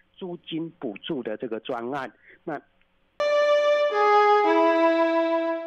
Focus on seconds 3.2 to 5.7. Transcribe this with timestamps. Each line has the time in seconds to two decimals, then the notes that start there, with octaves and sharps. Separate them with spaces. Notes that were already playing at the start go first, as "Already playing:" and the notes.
Already playing: D5
3.92 G#4
4.47 E4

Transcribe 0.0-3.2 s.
租金补助的这个专案，那